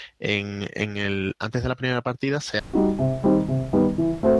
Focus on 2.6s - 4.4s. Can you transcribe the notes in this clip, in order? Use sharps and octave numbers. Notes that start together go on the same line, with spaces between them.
G3 D#4 F#4
C3
D#3 G3 C4
C3
D#3 G3 B3
E3
A3 C4 F#4 C5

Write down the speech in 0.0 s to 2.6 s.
en, el antes de la primera partida se